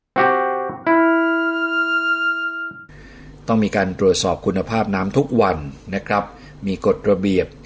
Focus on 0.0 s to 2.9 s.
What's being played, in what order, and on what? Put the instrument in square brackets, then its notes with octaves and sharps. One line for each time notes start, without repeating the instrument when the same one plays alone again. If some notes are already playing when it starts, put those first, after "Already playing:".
[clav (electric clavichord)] C4 F#4 G4
[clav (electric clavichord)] E4 [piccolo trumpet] F6